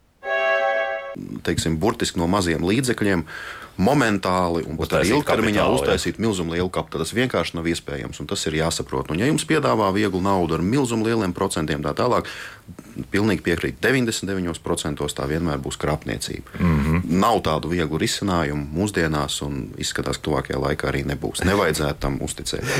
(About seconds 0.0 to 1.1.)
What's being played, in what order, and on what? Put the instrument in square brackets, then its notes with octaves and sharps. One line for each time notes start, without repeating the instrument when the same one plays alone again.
[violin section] G4 C#5 E5 G5